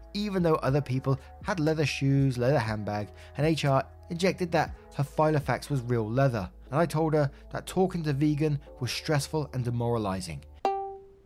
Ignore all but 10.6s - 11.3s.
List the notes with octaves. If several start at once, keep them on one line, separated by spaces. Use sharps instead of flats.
G4